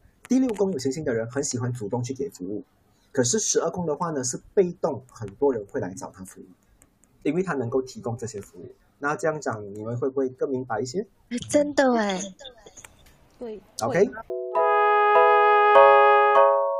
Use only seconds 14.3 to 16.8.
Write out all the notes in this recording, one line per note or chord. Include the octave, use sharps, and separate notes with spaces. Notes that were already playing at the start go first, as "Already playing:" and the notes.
Already playing: F#4 B4 E5
G#4 B4 E5 B5
B4 E5 B5
C#5 E5 A#5 C#6
C#5 E5 A#5 C#6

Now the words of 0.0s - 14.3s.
第六宫有行星的人很喜欢主动去给服务，可是十二宫的话呢是被动，很多人会来找他服务，因为他能够提供这些服务。那这样讲，你们会不会更明白一些？真的哎，对 OK，